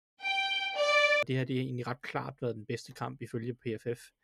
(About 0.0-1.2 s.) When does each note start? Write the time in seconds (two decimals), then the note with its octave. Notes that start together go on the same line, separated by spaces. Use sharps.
0.22 G5
0.76 D5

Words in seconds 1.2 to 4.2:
Det her det er egentlig ret klart været den bedste kamp ifølge PFF.